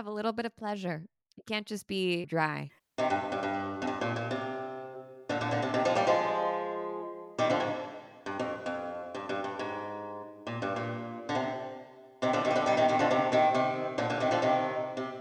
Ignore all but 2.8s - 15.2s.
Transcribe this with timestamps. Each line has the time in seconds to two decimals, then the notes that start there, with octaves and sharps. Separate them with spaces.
2.98 C3 D#3
3.10 G2
3.32 G2
3.43 G2
3.82 F2
3.87 G2
4.01 A#2
4.16 A#2
4.31 C3
5.29 A#2 D3
5.41 A#2 D3
5.51 A#2 D3
5.62 C3
5.74 C3 D#3
5.85 F3 G#3
5.95 G3 A#3
6.07 F3 G#3
7.38 D#3 G3
7.50 D3 F3
7.60 G#2
8.26 G2
8.39 F2
8.66 F2
9.15 G2
9.29 G2
9.44 G2
9.59 G#2
10.47 A#2
10.62 G2
10.76 A#2
11.29 D3
11.35 C3
12.22 C3 D#3
12.33 D3 F3
12.45 C3 D#3
12.51 G3
12.56 D3 F3
12.66 D#3 G3
12.77 C3 D#3
12.89 C3 D#3
12.99 D3 F3
13.11 C3 D#3
13.32 C3 D#3
13.54 C3 D#3
13.98 A#2 D3
14.10 A#2 D3
14.20 C3 D#3
14.31 D3 F3
14.42 C3 D#3
14.97 C3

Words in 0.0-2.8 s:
a little bit of pleasure. It can't just be dry.